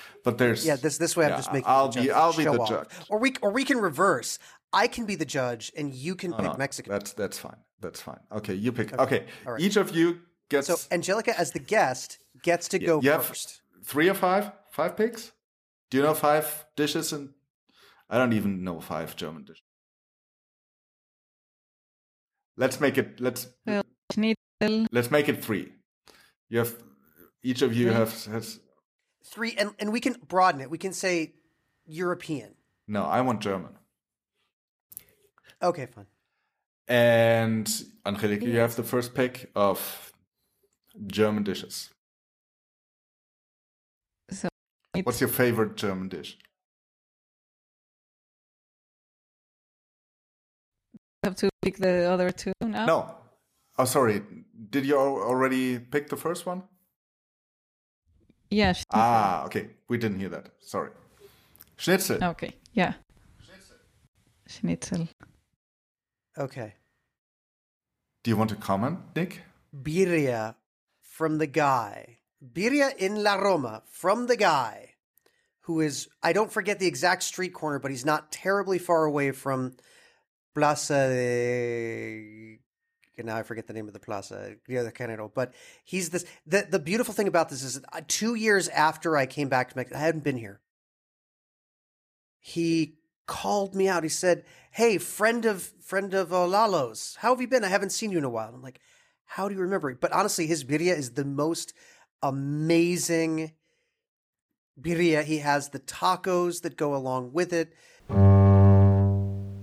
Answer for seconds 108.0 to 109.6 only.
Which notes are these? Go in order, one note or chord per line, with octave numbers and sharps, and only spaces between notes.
G2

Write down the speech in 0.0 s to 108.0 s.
But there's yeah. This this way, yeah, I'm just making. I'll be I'll be the off. judge, or we or we can reverse. I can be the judge, and you can oh, pick no, Mexican. That's that's fine. That's fine. Okay, you pick. Okay, okay. Right. each of you gets. So Angelica, as the guest, gets to go you first. three or five? Five picks? Do you know five dishes and I don't even know five German dishes. Let's make it. Let's well, let's make it three. You have each of you three. have has three, and and we can broaden it. We can say European. No, I want German. Okay, fine. And Angelica, you have the first pick of German dishes. So, what's your favorite German dish? have to pick the other two now? No. Oh, sorry. Did you already pick the first one? Yeah. Ah, okay. We didn't hear that. Sorry. Schnitzel. Okay. Yeah. Schnitzel. Schnitzel. Okay. Do you want to comment, Nick? Birria from the guy. Birria in La Roma from the guy who is, I don't forget the exact street corner, but he's not terribly far away from Plaza de now I forget the name of the plaza, Rio de Janeiro. But he's this. The the beautiful thing about this is uh, two years after I came back to Mexico, I hadn't been here. He called me out. He said, "Hey, friend of friend of uh, Lalo's, how have you been? I haven't seen you in a while." I'm like, "How do you remember?" But honestly, his birria is the most amazing birria. He has the tacos that go along with it